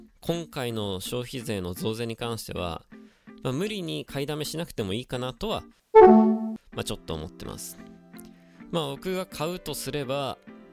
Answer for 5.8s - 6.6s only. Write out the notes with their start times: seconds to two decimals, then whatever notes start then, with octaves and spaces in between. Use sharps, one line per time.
5.95 A4
6.01 F#4
6.08 A3